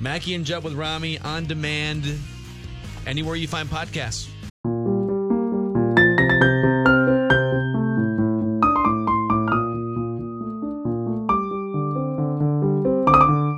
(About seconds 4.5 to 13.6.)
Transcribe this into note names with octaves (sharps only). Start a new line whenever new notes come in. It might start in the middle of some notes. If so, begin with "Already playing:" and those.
A#2
G3
G3
A#3
G3
A#2
F3 A6
C3 A#6
A6
C3 G6
C3
C4 F6
C4
C3 G6
C3
A3
A2
A2
A2
D4 D#6
C6
A2 D6
A2 C6
A2 D6
F6
A#2 D#6
A#2
A#2
A#2
A3
D4
A#2
A3
G3 D6
G3
D3
C4
D3
D3
G3
C4
D3 D6
D#6
D6
D3